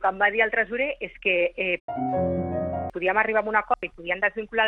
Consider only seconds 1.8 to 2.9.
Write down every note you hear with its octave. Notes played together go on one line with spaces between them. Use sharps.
F5
C3 F#5
F2 C#5
D5
G1
D#5
G1
F5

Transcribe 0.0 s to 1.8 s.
que em va dir el tresorer és que eh,